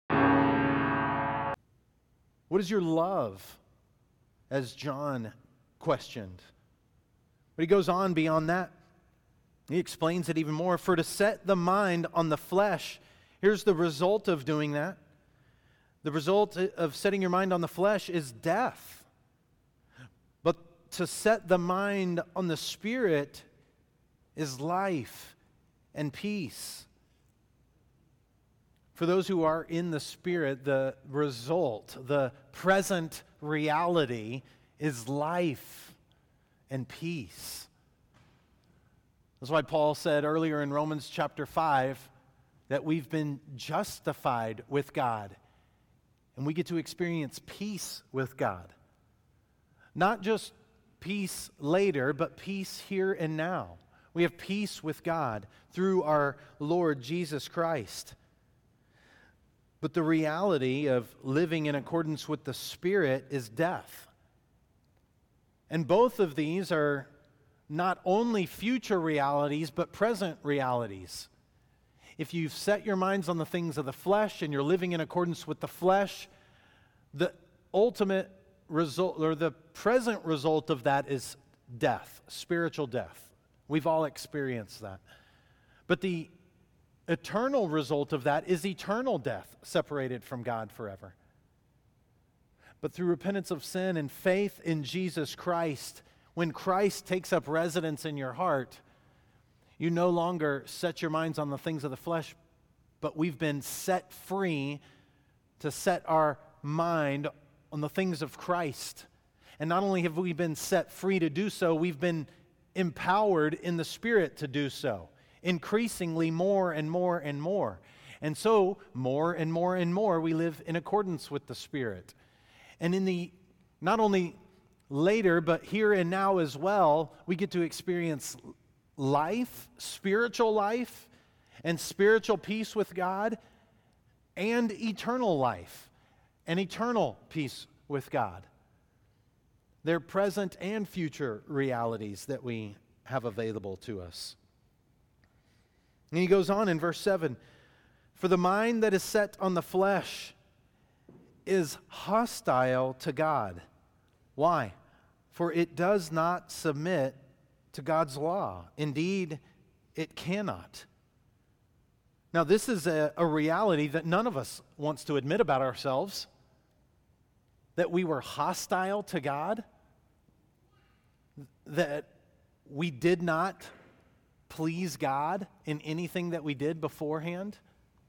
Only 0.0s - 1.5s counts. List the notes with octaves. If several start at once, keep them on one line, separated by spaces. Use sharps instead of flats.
D#2 A2 C#3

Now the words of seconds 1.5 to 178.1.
What is your love? As John questioned. But he goes on beyond that. He explains it even more. For to set the mind on the flesh, here's the result of doing that. The result uh, of setting your mind on the flesh is death. To set the mind on the spirit is life and peace. For those who are in the Spirit, the result, the present reality is life and peace. That's why Paul said earlier in Romans chapter 5 that we've been justified with God and we get to experience peace with God. Not just peace later, but peace here and now. We have peace with God through our Lord Jesus Christ. But the reality of living in accordance with the Spirit is death. And both of these are not only future realities, but present realities. If you've set your minds on the things of the flesh and you're living in accordance with the flesh, the ultimate result or the present result of that is death, spiritual death. We've all experienced that. But the eternal result of that is eternal death, separated from God forever. But through repentance of sin and faith in Jesus Christ, when Christ takes up residence in your heart, you no longer set your minds on the things of the flesh, but we've been set free to set our mind on the things of Christ. And not only have we been set free to do so, we've been empowered in the Spirit to do so, increasingly more and more and more. And so, more and more and more, we live in accordance with the Spirit. And in the not only later, but here and now as well, we get to experience life, spiritual life, and spiritual peace with God, and eternal life and eternal peace with God. They're present and future realities that we have available to us. And he goes on in verse 7 For the mind that is set on the flesh is hostile to God. Why? For it does not submit to God's law. Indeed, it cannot. Now, this is a, a, reality that none of us wants to admit about ourselves that we were hostile to God, that we did not please God in anything that we did beforehand?